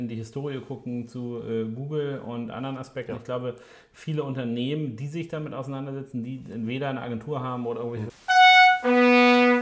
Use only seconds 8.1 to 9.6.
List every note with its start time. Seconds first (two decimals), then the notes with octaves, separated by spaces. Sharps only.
8.29 F#5
8.84 B3